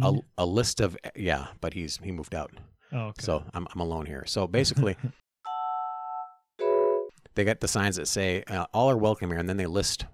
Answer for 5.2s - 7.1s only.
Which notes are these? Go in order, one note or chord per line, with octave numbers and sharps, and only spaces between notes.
F#5 A5 E6
F#4 G#4 B4 C#5 E5 B5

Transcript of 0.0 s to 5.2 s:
A, a list of yeah, but he's he moved out. oh, okay. So I'm, I'm alone here. So basically,